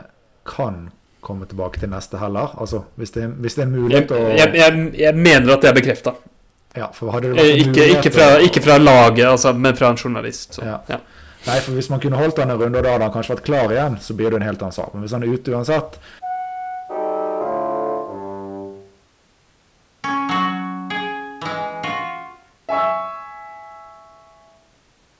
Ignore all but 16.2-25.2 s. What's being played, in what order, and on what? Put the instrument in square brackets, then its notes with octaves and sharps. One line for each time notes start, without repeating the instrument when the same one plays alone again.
[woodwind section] F#5
G3 C4 D#4 F#4 G4 A4
A2 D3 F4
G2
[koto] C#4
F#3 F#4
G#4
E3 G#3
F4 F#4
[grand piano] E5 G#5 C#6 E6